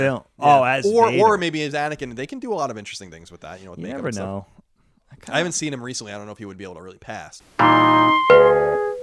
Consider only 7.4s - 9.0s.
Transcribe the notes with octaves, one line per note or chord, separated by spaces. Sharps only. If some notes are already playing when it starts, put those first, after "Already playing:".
A#2 E3 G3 D#4 C6
D2 G#4 B4